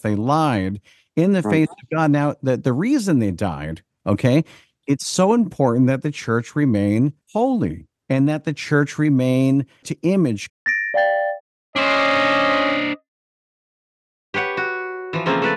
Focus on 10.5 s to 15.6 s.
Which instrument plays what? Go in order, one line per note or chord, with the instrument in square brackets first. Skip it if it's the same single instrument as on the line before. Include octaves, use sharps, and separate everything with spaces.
[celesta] A6 A#6 D7
D5 F5 G5 A6
[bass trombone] C#4 [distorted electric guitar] D4 C5 [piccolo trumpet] D#5
[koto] G4 B4 C#5 F#5
F#4
E3 F3
C#3 F3 A3 A#3 C4
A3 B4 D5